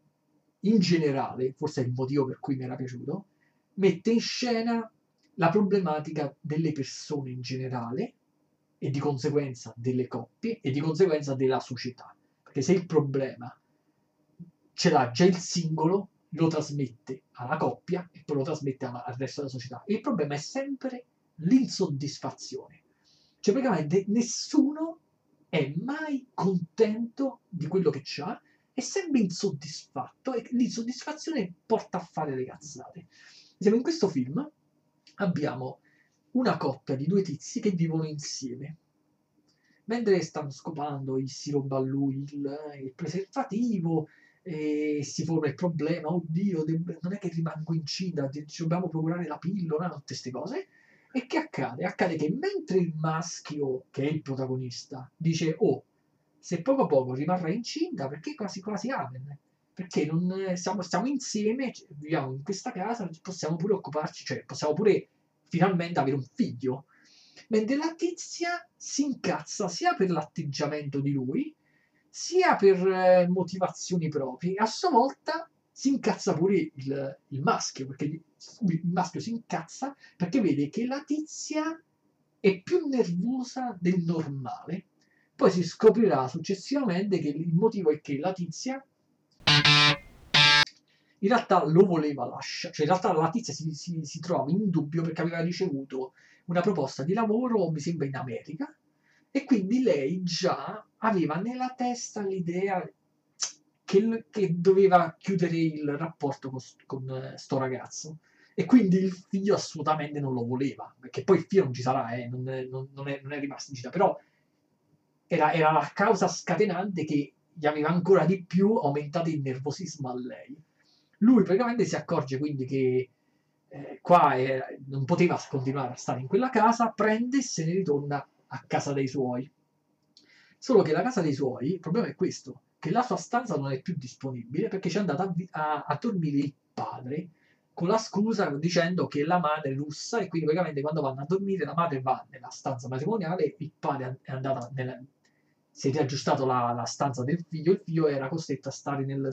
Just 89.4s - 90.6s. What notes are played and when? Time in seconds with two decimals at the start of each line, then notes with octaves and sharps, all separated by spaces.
89.49 D3
89.65 D3
90.35 D3